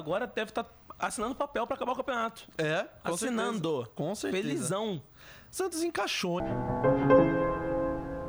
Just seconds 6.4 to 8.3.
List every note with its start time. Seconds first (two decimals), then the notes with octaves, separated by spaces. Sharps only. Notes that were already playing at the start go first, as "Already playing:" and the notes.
Already playing: C2
6.50 B2
6.68 B2
6.84 C#3 C5
7.02 C#3
7.10 C5
7.18 E3